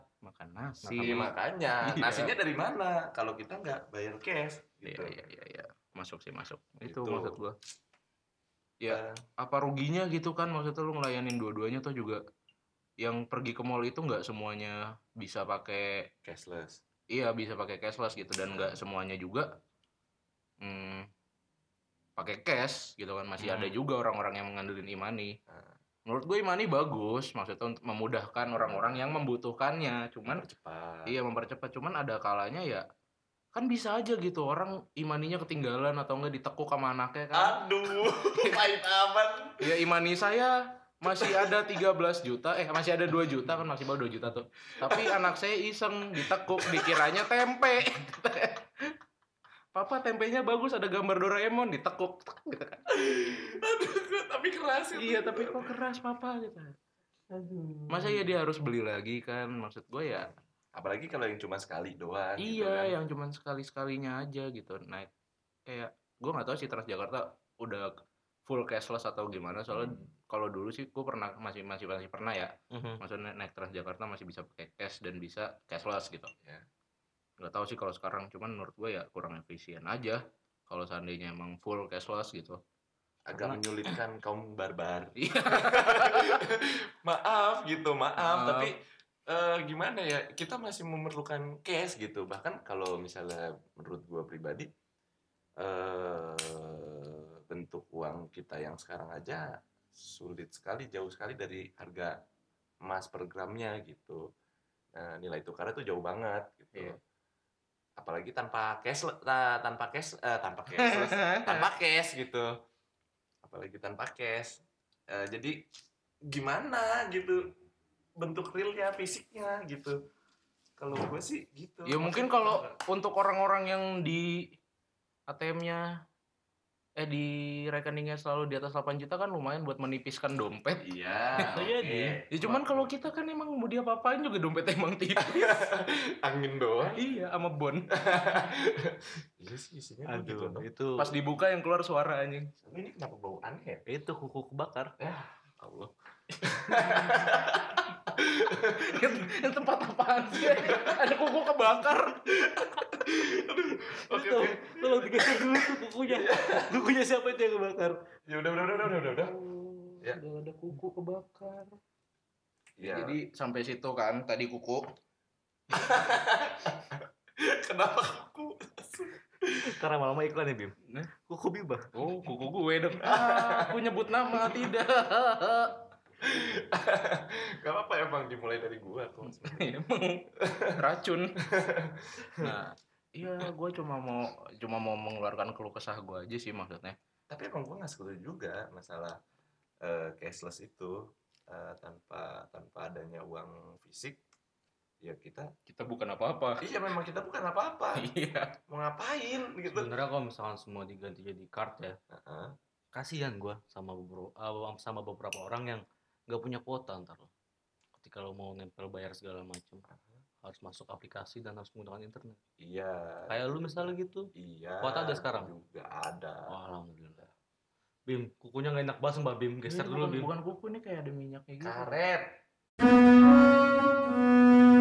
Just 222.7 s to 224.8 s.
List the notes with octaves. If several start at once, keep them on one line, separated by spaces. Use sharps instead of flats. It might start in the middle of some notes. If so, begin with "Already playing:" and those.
B3
C#4
B3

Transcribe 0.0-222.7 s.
Makan nasi. Iya makanya. Iya. Nasinya dari mana? Kalau kita nggak bayar cash Iya gitu. iya iya iya. Masuk sih masuk. Itu Gitu. maksud gua. Ya, Eh, apa ruginya gitu kan maksudnya lu ngelayanin dua-duanya tuh juga yang pergi ke mall itu nggak semuanya bisa pakai cashless. iya bisa pakai cashless gitu dan nggak semuanya juga hmm, pakai cash gitu kan. Masih ada juga orang-orang yang mengandelin imani Nah, menurut gue imani bagus maksudnya untuk memudahkan orang-orang yang membutuhkannya. Cuman cepat. iya mempercepat. Cuman ada kalanya ya kan bisa aja gitu orang imaninya ketinggalan atau enggak ditekuk sama anaknya kan. Aduh, pahit amat. ya imani saya masih ada 13 juta. Eh masih ada 2 juta kan masih bawa 2 juta tuh. Tapi anak saya iseng ditekuk dikiranya tempe Papa tempenya bagus ada gambar Doraemon ditekuk gitu kan. Aduh, tapi keras itu. Iya tapi kok keras papa gitu. Masa ya dia harus beli lagi kan maksud gue ya Apalagi kalau yang cuma sekali doang. gitu iya kan. yang cuman sekali sekalinya aja gitu naik kayak gue nggak tahu sih Transjakarta udah full cashless atau gimana soalnya kalau dulu sih gue pernah masih masih masih pernah ya Mhm. maksudnya naik Transjakarta masih bisa pakai cash dan bisa cashless gitu Ya. Nggak tahu sih kalau sekarang cuman menurut gue ya kurang efisien aja kalau seandainya emang full cashless gitu Agak Karena- menyulitkan kaum barbar. Iya. maaf gitu, maaf. Maaf. Tapi eh, gimana ya? Kita masih memerlukan cash gitu. Bahkan kalau misalnya menurut gua pribadi, eh bentuk uang kita yang sekarang aja sulit sekali, jauh sekali dari harga emas per gramnya gitu. Nah, nilai tukarnya tuh jauh banget gitu. Iya. Apalagi tanpa cash, tanpa cash, eh, tanpa cashless, tanpa cash gitu. Apalagi tanpa cash. Eh, jadi gimana gitu bentuk realnya, fisiknya gitu. Kalau gue sih gitu. ya mungkin kalau untuk orang-orang yang di ATM-nya eh di rekeningnya selalu di atas 8 juta kan lumayan buat menipiskan dompet Iya. Bisa jadi. oke. ya cuman kalau kita kan emang mau dia apain juga dompetnya emang tipis angin doang. iya sama bon Iya sih isinya gitu. Aduh, dong. itu pas dibuka yang keluar suara anjing ini kenapa bau aneh ya? itu kuku kebakar. Ya, Allah. Yang tempat apaan sih ada kuku kebakar Oke, Itu, oke. tolong dikasih dulu tuh kukunya. kukunya siapa itu yang kebakar? Ya udah udah udah udah udah udah. Ya. udah ada kuku kebakar Ya. jadi sampai situ kan tadi kuku kenapa aku? Karena malam iklan ya Bim. Kuku bibah. oh kuku gue dong ah, aku nyebut nama tidak Gak apa-apa emang dimulai dari gua kok. emang racun nah iya gue cuma mau cuma mau mengeluarkan keluh kesah gue aja sih maksudnya Tapi emang gua nggak setuju juga masalah eh, cashless itu eh, tanpa tanpa adanya uang fisik. Ya kita, kita bukan apa-apa iya memang kita bukan apa-apa. iya Mau ngapain gitu? Sebenarnya kalau misalkan semua diganti jadi card ya, Heeh. kasihan gua sama beberapa uh, sama beberapa orang yang nggak punya kuota ntar loh. Ketika lo mau nempel bayar segala macam, harus masuk aplikasi dan harus menggunakan internet. Iya. Kayak lu misalnya gitu. Iya. Kuota ada sekarang? Juga ada. Oh, alhamdulillah. Bim, kukunya nggak enak banget sumpah Bim. Geser Ini dulu bukan, Bim. bukan kuku ini kayak ada minyaknya gitu Karet.